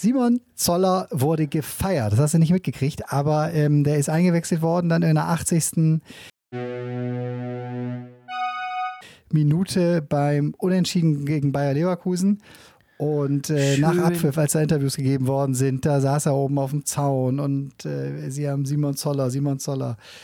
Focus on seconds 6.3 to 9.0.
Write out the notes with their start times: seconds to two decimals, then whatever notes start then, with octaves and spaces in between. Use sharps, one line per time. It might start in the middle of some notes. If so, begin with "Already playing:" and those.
6.52 B2
8.28 F#5 D#6